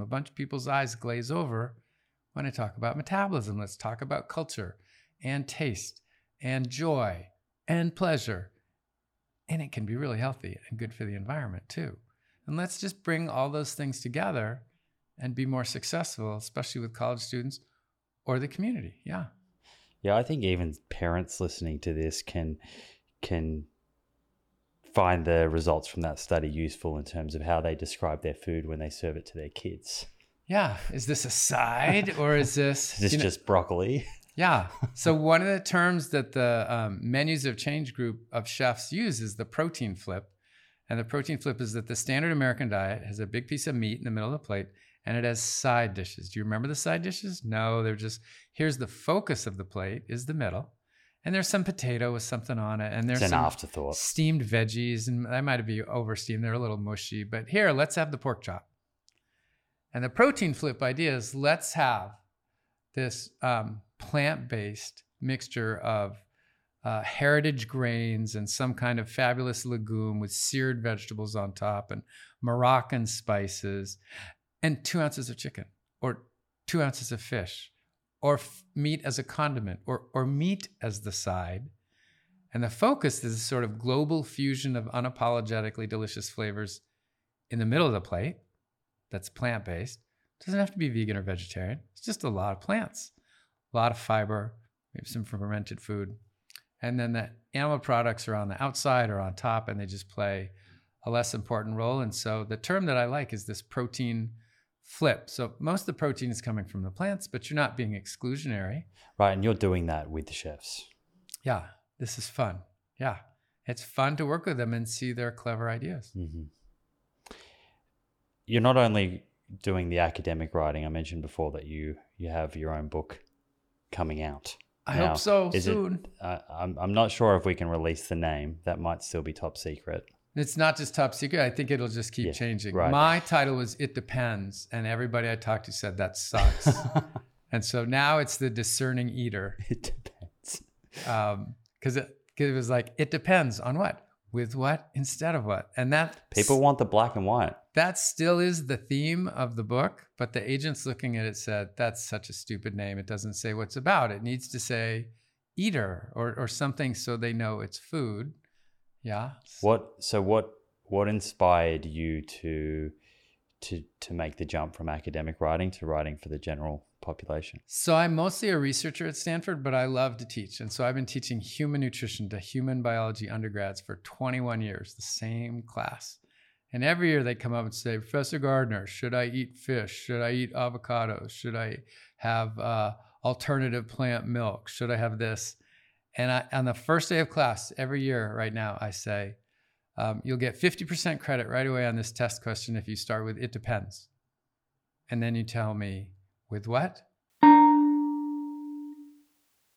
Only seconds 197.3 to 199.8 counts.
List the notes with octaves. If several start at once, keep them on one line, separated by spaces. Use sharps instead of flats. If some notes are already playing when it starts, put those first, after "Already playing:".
D4 A#5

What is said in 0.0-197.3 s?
A bunch of people's eyes glaze over when I talk about metabolism. Let's talk about culture and taste and joy and pleasure. And it can be really healthy and good for the environment too. And let's just bring all those things together and be more successful, especially with college students or the community. Yeah. Yeah, I think even parents listening to this can can find the results from that study useful in terms of how they describe their food when they serve it to their kids. Yeah, is this a side or is this is this you know, just broccoli? Yeah. So one of the terms that the um, menus of change group of chefs use is the protein flip, and the protein flip is that the standard American diet has a big piece of meat in the middle of the plate and it has side dishes. Do you remember the side dishes? No, they're just here's the focus of the plate is the middle, and there's some potato with something on it, and there's it's an some afterthought. steamed veggies, and that might be over steamed. They're a little mushy, but here let's have the pork chop. And the protein flip idea is let's have this um, plant-based mixture of uh, heritage grains and some kind of fabulous legume with seared vegetables on top and Moroccan spices and two ounces of chicken or two ounces of fish or f- meat as a condiment or, or meat as the side. And the focus is a sort of global fusion of unapologetically delicious flavors in the middle of the plate that's plant based. Doesn't have to be vegan or vegetarian. It's just a lot of plants, a lot of fiber, maybe some fermented food. And then the animal products are on the outside or on top, and they just play a less important role. And so the term that I like is this protein flip. So most of the protein is coming from the plants, but you're not being exclusionary. Right. And you're doing that with the chefs. Yeah. This is fun. Yeah. It's fun to work with them and see their clever ideas. Mm-hmm. You're not only doing the academic writing. I mentioned before that you you have your own book coming out. I now, hope so soon. It, uh, I'm, I'm not sure if we can release the name. That might still be top secret. It's not just top secret. I think it'll just keep Yeah, changing. right. My title was It Depends, and everybody I talked to said that sucks. and so now it's The Discerning Eater It depends. Um, because it, 'cause it was like, it depends on what? With what instead of what? And that People want the black and white. that still is the theme of the book, but the agents looking at it said, that's such a stupid name. It doesn't say what's about. It needs to say eater or, or something so they know it's food. Yeah. What? So what? What inspired you to to to make the jump from academic writing to writing for the general population? So I'm mostly a researcher at Stanford, but I love to teach. And so I've been teaching human nutrition to human biology undergrads for 21 years, the same class. And every year they come up and say, Professor Gardner, should I eat fish? Should I eat avocados? Should I have uh, alternative plant milk? Should I have this? And I, on the first day of class, every year right now, I say, um, you'll get 50% credit right away on this test question if you start with it depends. And then you tell me with what